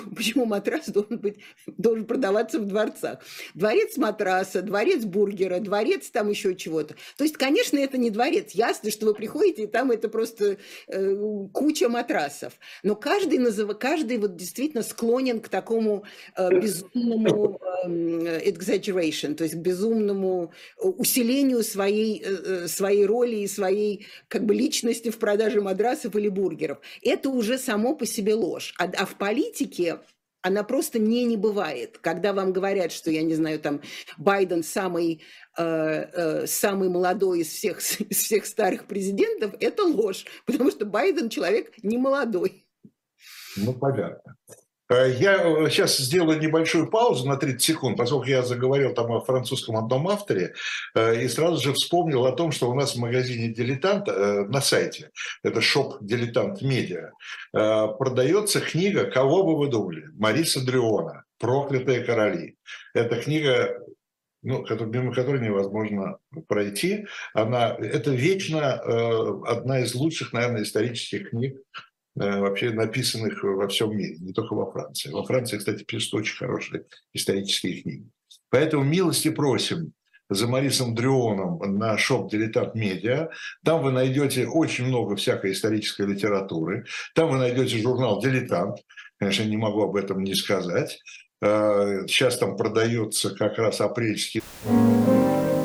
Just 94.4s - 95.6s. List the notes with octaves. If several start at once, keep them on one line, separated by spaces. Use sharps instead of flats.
A2 G#3 A#3 B3 C#4
D#3 G3 C4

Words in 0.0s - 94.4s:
почему матрас должен, быть, должен продаваться в дворцах? Дворец матраса, дворец бургера, дворец там еще чего-то. То есть, конечно, это не дворец. Ясно, что вы приходите, и там это просто э, куча матрасов. Но каждый, назыв... каждый вот действительно склонен к такому э, безумному э, exaggeration, то есть к безумному усилению своей, э, э, своей роли и своей как бы личности в продаже матрасов или бургеров. Это уже само по себе ложь. А, а в политике она просто не не бывает. Когда вам говорят, что, я не знаю, там Байден самый, э, э, самый молодой из всех, из всех старых президентов, это ложь, потому что Байден человек не молодой. Ну, понятно. Э, я сейчас э, сделаю небольшую паузу на 30 секунд, поскольку я заговорил там о французском одном авторе, э, и сразу же вспомнил о том, что у нас в магазине «Дилетант» на сайте, это шоп «Дилетант Медиа», продается книга «Кого бы вы думали?» Мариса Дриона «Проклятые короли». Эта книга ну, мимо которой невозможно пройти. Она, это вечно одна из лучших, наверное, исторических книг Э, вообще написанных во всем мире, не только во Франции. Во Франции, кстати, пишут очень хорошие исторические книги. Поэтому милости просим за Марисом Дрионом на шоп «Дилетант Медиа». Там вы найдете очень много всякой исторической литературы. Там вы найдете журнал «Дилетант». Конечно, не могу об этом не сказать. Э, сейчас там продается как раз апрельский